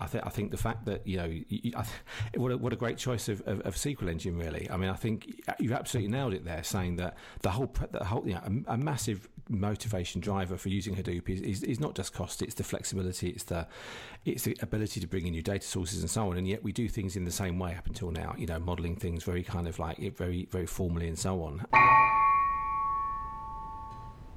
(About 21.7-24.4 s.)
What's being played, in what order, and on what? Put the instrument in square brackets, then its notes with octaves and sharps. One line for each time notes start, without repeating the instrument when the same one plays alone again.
[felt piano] A5 C#6 A#6 C7 D7